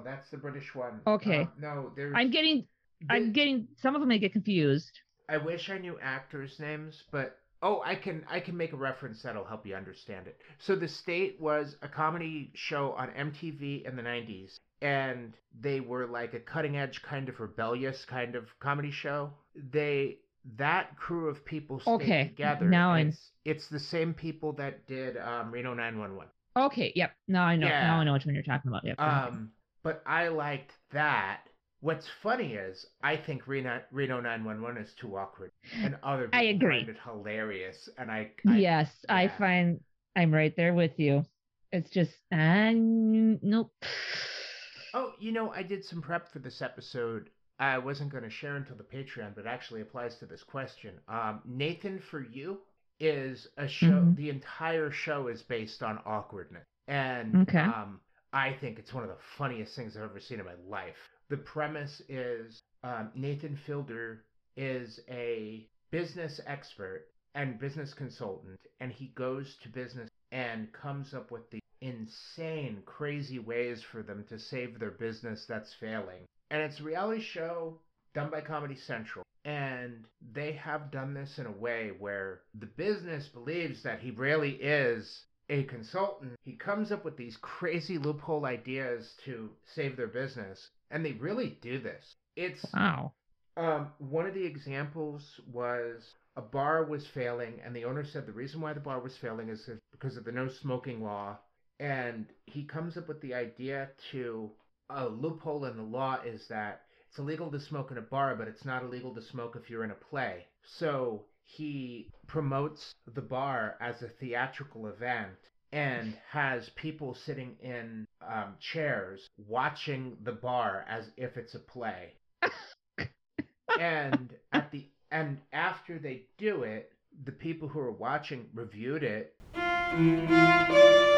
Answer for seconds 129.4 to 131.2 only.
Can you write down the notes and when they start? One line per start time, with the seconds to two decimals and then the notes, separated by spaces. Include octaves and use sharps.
129.56 F4
129.95 E3
130.30 F4
130.73 D5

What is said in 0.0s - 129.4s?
That's the British one. Okay. Um, no, there's. I'm getting, I'm getting. Some of them may get confused. I wish I knew actors' names, but oh, I can I can make a reference that'll help you understand it. So The State was a comedy show on MTV in the 90s and they were like a cutting edge kind of rebellious kind of comedy show. They that crew of people stayed Okay, together. now I'm- it's, it's the same people that did um, Reno 911. Okay, yep. Now I know. Yeah. Now I know which one you're talking about. Yep. Um, but I liked that. What's funny is I think Reno, Reno 911 is too awkward, and other people I agree. find it hilarious. And I, I yes, I find I'm right there with you. It's just, uh, nope. oh, you know, I did some prep for this episode. I wasn't going to share until the Patreon, but it actually applies to this question. Um, Nathan for you is a show. Mhm. The entire show is based on awkwardness, and Okay. um, I think it's one of the funniest things I've ever seen in my life. The premise is um, Nathan Fielder is a business expert and business consultant, and he goes to business and comes up with the insane, crazy ways for them to save their business that's failing. And it's a reality show done by Comedy Central. And they have done this in a way where the business believes that he really is a consultant. He comes up with these crazy loophole ideas to save their business. And they really do this. It's Wow. um, one of the examples was a bar was failing, and the owner said the reason why the bar was failing is because of the no smoking law. And he comes up with the idea to a loophole in the law is that it's illegal to smoke in a bar, but it's not illegal to smoke if you're in a play. So he promotes the bar as a theatrical event and has people sitting in um, chairs watching the bar as if it's a play and at the and after they do it the people who are watching reviewed it